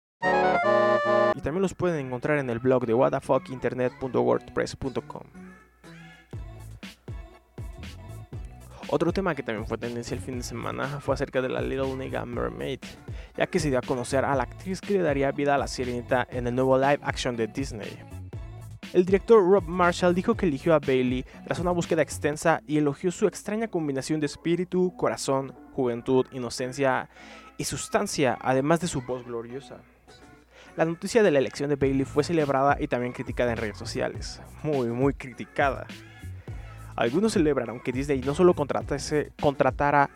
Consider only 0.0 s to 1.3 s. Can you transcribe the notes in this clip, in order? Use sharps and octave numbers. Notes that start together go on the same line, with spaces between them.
D2 D3 F#3 A#5
G#5
F#5
F5
A#2 G#3 D5
A#2 G#3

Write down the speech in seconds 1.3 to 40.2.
y también los pueden encontrar en el blog de whatthefuckinternet.wordpress.com. Otro tema que también fue tendencia el fin de semana fue acerca de la Little Nigga Mermaid, ya que se dio a conocer a la actriz que le daría vida a la sirenita en el nuevo live action de Disney. El director Rob Marshall dijo que eligió a Bailey tras una búsqueda extensa y elogió su extraña combinación de espíritu, corazón, juventud, inocencia y sustancia, además de su voz gloriosa. La noticia de la elección de Bailey fue celebrada y también criticada en redes sociales, muy muy criticada. Algunos celebraron que Disney no solo contratara